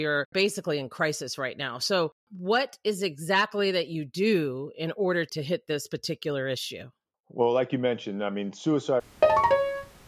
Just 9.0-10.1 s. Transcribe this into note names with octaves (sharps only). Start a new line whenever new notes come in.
D#5
A5
C#6
A#5
C#5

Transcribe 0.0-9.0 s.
are basically in crisis right now. So, what is exactly that you do in order to hit this particular issue? Well, like you mentioned, I mean, suicide